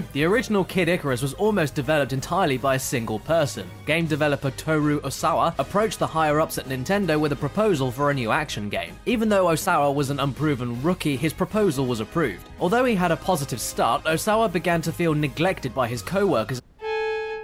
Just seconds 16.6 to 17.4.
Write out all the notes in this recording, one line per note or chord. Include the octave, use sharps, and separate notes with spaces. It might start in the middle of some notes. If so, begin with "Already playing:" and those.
A4 G#5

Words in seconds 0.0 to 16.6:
The original Kid Icarus was almost developed entirely by a single person. Game developer Toru Osawa approached the higher ups at Nintendo with a proposal for a new action game. Even though Osawa was an unproven rookie, his proposal was approved. Although he had a positive start, Osawa began to feel neglected by his co workers